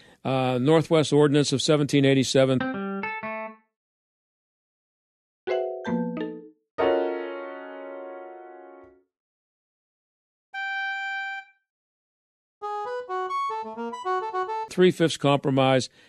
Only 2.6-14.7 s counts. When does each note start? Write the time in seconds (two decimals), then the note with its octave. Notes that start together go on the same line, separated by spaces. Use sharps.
2.61 C4
2.74 G3
3.03 A4
3.23 A3
5.47 F#4 G#4 B4 C5 E5 F#5
5.85 F3 A#3 B3 B4 A5 G6
6.17 D#4 A4
6.78 C#4 F4 F#4 A4 A#4 D#5
10.54 G5
12.62 G#4
12.85 B4
13.09 F#4
13.29 C#6
13.50 A4
13.64 A3
13.76 A#3
13.93 B5
14.05 F#4
14.22 A4
14.33 F#4
14.48 A4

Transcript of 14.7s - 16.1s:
Three Fifths Compromise,